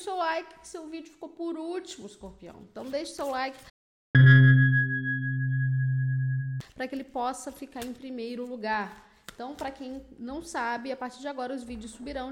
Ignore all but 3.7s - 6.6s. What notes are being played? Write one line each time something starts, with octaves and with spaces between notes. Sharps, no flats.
C3 G#6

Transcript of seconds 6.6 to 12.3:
para que ele possa ficar em primeiro lugar. Então, para quem não sabe, a partir de agora os vídeos subirão